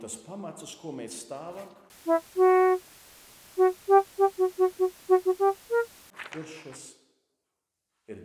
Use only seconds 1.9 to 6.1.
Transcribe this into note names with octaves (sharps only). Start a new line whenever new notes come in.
E4
F#4
F#4
G4
G4
F#4
F#4
F#4
F#4
F#4
G4
A#4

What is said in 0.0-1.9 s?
tas pamats, uz ko mēs stāvam,